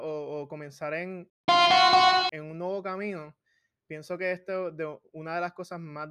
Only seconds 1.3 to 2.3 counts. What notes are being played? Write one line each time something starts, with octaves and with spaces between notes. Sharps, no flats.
F4
F#4
F#4